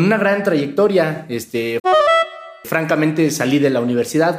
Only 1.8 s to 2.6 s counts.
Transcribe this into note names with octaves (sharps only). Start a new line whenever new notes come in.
F#4
D#5
D5
E5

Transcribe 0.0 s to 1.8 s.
una gran trayectoria. Este,